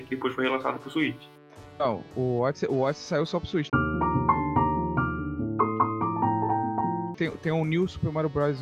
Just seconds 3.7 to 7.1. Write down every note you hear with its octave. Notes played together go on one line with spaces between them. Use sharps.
D#2 D6 F6
F3
A#5 D6
D#2
A5 C6
D3
D#2 A#5 D6
F3
D#2 D6 F6
D3
A2
A3 C6 D#6
A2 C6 D#6
F3 A#5 D6
A5
A2 G5 A#5
A3 A5
G5 A#5
A2
G5 A#5
F3